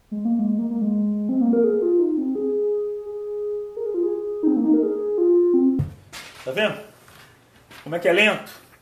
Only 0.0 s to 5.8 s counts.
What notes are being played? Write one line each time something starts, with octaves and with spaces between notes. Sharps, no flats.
G#3
A#3
G#3
A#3
A#3
G#3
C4
A#3
A#4
G#4
F4
D#4
C4
G#4
G#4
A#4
G#4
F4
G#4
D#4
C4
A#3
D#4
A#4
G#4
F4
C4